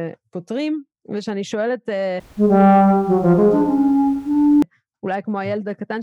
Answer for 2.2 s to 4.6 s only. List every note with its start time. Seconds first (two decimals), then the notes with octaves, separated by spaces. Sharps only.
2.38 G#3
2.49 G3
3.07 F#3
3.22 F3
3.37 G#3
3.52 D4
3.67 C#4
4.26 D4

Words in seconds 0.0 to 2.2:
פותרים ושאני שואלת